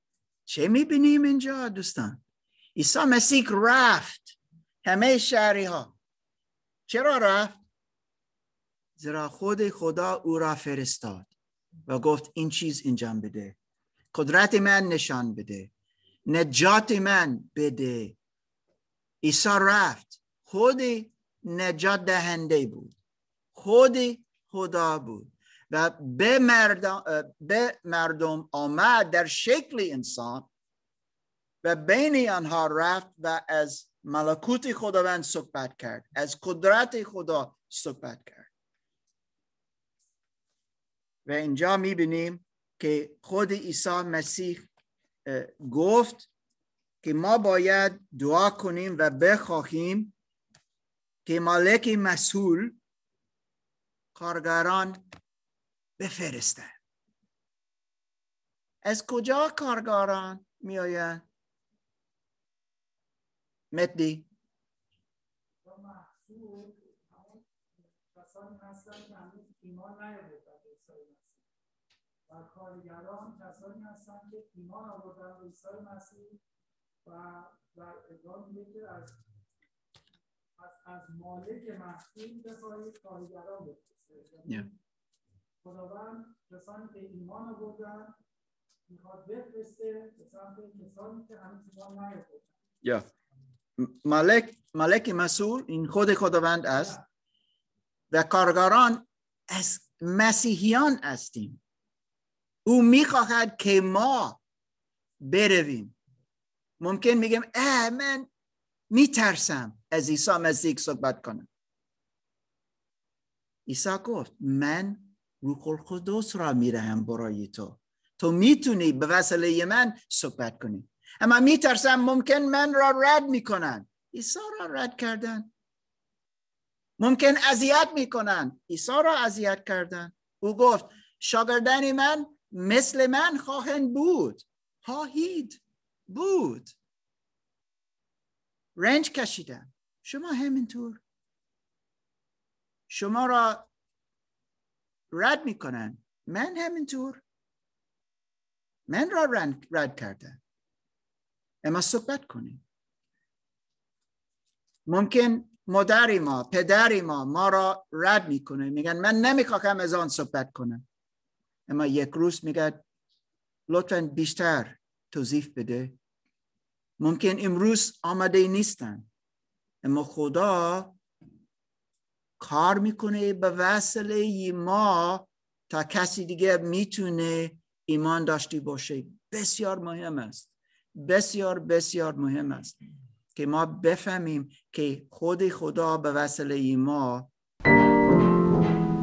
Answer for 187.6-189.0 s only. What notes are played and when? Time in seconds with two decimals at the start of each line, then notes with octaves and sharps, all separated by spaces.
187.65 D#3 G3 A#3 D4 B6
188.07 C3 F3 A3 C4
188.50 E3 G#3 B3